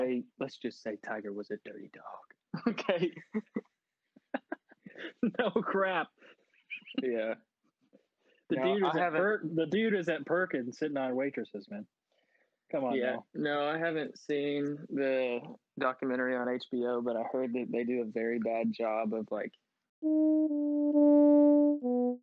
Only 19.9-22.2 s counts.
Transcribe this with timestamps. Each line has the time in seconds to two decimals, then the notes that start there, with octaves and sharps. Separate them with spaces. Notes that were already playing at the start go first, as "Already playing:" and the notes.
20.04 D#4
20.49 D4
20.93 D4
21.83 B3